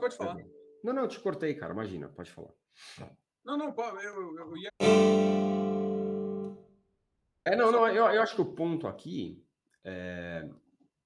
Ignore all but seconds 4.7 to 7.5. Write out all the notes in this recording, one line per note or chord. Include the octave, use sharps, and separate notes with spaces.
G2 D3 F3 G3 A3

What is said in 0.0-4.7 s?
Pode falar. Não, não, eu te cortei, cara. Imagina, pode falar. Não, não, eu, eu ia.